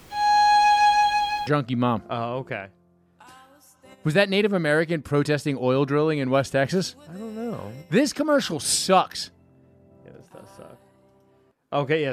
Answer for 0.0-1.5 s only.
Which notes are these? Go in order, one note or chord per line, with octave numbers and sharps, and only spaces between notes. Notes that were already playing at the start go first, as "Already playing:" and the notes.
G#5